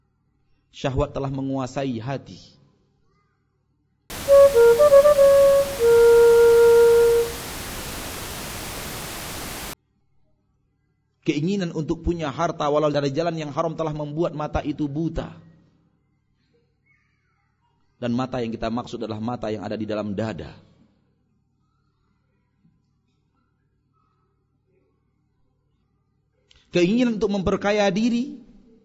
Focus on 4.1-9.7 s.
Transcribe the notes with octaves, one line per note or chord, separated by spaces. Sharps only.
C#5
A#4
D5
C#5
D5
C#5
A#4